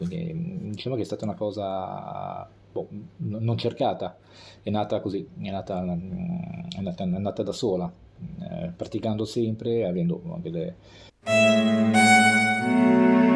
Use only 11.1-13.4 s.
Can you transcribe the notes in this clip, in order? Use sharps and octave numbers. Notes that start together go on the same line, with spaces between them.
A2 G#3 E5
F#5
B2 F#3 A3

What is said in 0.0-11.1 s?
Quindi mm, diciamo che è stata una cosa boh, non cercata, è nata così, è nata, mm, è nata, è nata da sola, eh, praticando sempre, avendo delle